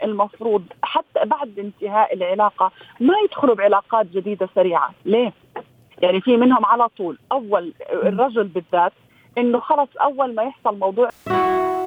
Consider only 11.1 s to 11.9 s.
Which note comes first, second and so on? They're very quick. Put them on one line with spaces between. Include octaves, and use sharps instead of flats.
E5 F#4 E4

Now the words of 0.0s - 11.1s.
المفروض حتى بعد انتهاء العلاقة ما يدخلوا بعلاقات جديدة سريعة. ليه؟ يعني في منهم على طول أول الرجل بالذات إنه خلص أول ما يحصل موضوع